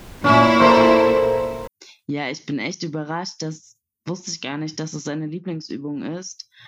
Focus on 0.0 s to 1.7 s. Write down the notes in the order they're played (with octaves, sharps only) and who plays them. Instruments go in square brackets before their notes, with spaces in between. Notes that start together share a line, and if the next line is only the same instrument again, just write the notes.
[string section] A#2 E4 [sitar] C#4
[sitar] A4 A#4 C5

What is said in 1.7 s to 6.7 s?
Ja, ich bin echt überrascht, dass wusste ich gar nicht, dass es seine Lieblingsübung ist.